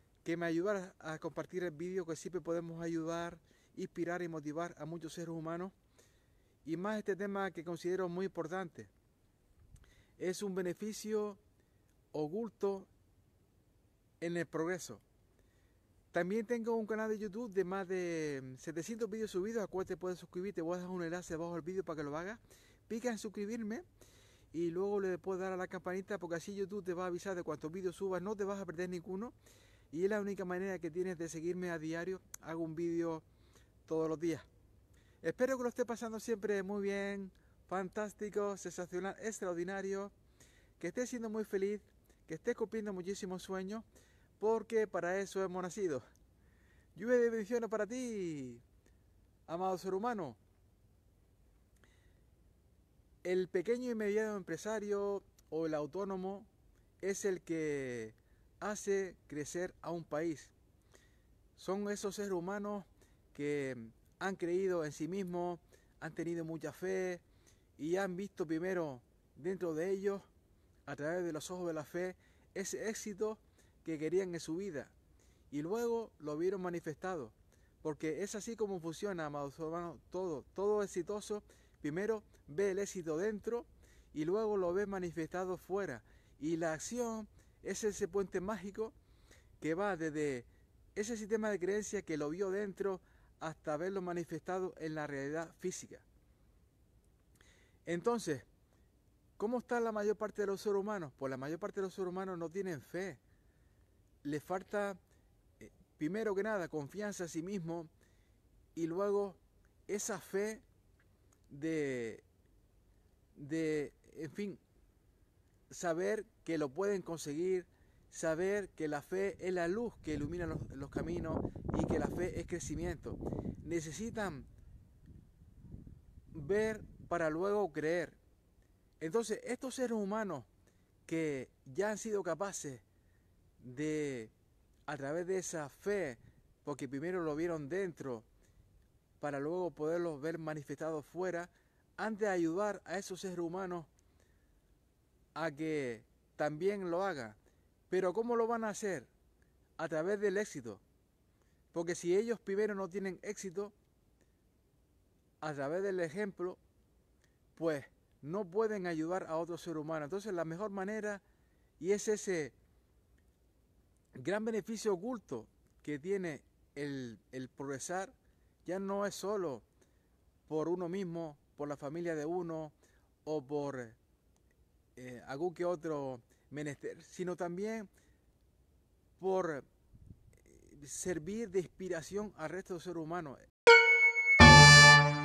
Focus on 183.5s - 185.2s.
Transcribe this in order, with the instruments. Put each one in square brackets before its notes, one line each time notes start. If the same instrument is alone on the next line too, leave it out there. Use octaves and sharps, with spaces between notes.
[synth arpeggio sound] A#4 F#6 [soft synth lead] C#7
[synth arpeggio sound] G1 D#2 C#6 [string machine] D3 [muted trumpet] D5 [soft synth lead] A5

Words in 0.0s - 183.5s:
que me ayudaras a compartir el vídeo, que siempre podemos ayudar, inspirar y motivar a muchos seres humanos. Y más este tema que considero muy importante. Es un beneficio oculto en el progreso. También tengo un canal de YouTube de más de 700 vídeos subidos, a cual te puedes suscribir. Te voy a dejar un enlace abajo del vídeo para que lo hagas. Pica en suscribirme y luego le puedes dar a la campanita porque así YouTube te va a avisar de cuántos vídeos subas. No te vas a perder ninguno. Y es la única manera que tienes de seguirme a diario. Hago un vídeo todos los días. Espero que lo esté pasando siempre muy bien, fantástico, sensacional, extraordinario. Que estés siendo muy feliz, que estés cumpliendo muchísimos sueños porque para eso hemos nacido. Lluvia de bendiciones para ti, amado ser humano. El pequeño y mediano empresario o el autónomo es el que hace crecer a un país. Son esos seres humanos que han creído en sí mismos, han tenido mucha fe y han visto primero dentro de ellos, a través de los ojos de la fe, ese éxito que querían en su vida y luego lo vieron manifestado. Porque es así como funciona, amados hermanos, todo, todo exitoso. Primero ve el éxito dentro y luego lo ve manifestado fuera. Y la acción es ese puente mágico que va desde ese sistema de creencia que lo vio dentro hasta verlo manifestado en la realidad física. Entonces, ¿cómo está la mayor parte de los seres humanos? Pues la mayor parte de los seres humanos no tienen fe le falta, eh, primero que nada, confianza a sí mismo y luego esa fe de, de, en fin, saber que lo pueden conseguir, saber que la fe es la luz que ilumina los, los caminos y que la fe es crecimiento. Necesitan ver para luego creer. Entonces, estos seres humanos que ya han sido capaces de, a través de esa fe, porque primero lo vieron dentro, para luego poderlo ver manifestado fuera, antes de ayudar a esos seres humanos a que también lo hagan. Pero ¿cómo lo van a hacer? A través del éxito. Porque si ellos primero no tienen éxito, a través del ejemplo, pues no pueden ayudar a otro ser humano. Entonces la mejor manera, y es ese gran beneficio oculto que tiene el, progresar ya no es solo por uno mismo, por la familia de uno o por eh, algún que otro menester, sino también por eh, servir de inspiración al resto de los seres humanos.